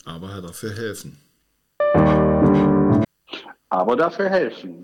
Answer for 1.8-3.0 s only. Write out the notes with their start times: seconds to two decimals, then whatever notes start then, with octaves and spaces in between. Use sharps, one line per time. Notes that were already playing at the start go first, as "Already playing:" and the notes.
Already playing: D5
1.94 D#2 D#3 G3
2.42 D#2 D3 G3
2.90 A2